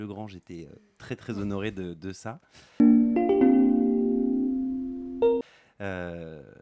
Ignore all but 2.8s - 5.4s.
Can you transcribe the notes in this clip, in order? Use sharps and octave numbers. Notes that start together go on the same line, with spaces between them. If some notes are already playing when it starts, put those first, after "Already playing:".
Already playing: A#3 D4
F4
G4
C4 F4
A#4